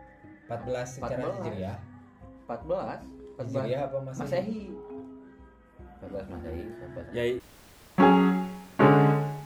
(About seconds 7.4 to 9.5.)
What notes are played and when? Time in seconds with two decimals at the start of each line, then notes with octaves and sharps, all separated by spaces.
7.98 F#3 C#4 G#4
8.79 D3 G#3 C#4